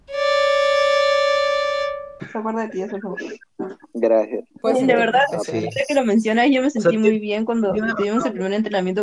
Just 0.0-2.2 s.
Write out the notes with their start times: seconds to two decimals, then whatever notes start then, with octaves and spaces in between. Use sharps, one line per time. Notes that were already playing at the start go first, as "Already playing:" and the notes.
0.12 C#5 D5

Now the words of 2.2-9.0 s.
se acuerda de ti, eso es Gracias. Ser de verdad. Sí. ahora que lo mencionas, yo me sentí sea, muy bien cuando tuvimos el primer entrenamiento